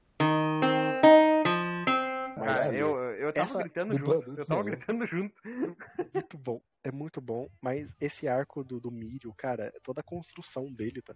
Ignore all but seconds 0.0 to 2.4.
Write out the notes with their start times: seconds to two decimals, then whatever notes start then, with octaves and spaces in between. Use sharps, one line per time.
0.20 D#3
0.62 C4
1.03 D#4
1.45 F3
1.87 C4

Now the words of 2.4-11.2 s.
Mas Cara, eu, eu tava gritando junto. Eu tava desmaiou. gritando junto. muito bom. É muito bom, mas esse arco do, do Mirio, cara, toda a construção dele, tá